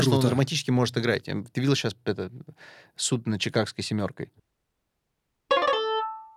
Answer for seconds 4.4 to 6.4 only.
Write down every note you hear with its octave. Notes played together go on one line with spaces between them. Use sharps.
C#5
F4
D5
C#5
A4